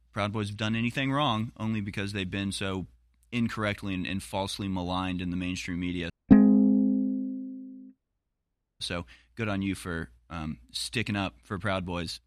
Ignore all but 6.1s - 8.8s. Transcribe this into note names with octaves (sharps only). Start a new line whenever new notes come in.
G#3 C4